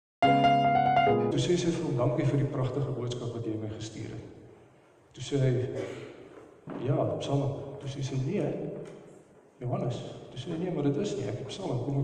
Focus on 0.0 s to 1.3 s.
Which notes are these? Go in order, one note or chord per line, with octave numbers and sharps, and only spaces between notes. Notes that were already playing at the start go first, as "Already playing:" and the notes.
C#3 G#3 B3 F5
F5
F5
F#5
F#5
F5
A#2 G#3 B3 G#4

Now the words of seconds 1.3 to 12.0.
toe sê sy vir hom dankie vir die pragtige boodskap wat jy my gestuur het. Toe sê hy ja, Psalm. Toe sê sy nee. Johannes, toe sê hy nee, maar dit is nie. Ek het Psalm, kom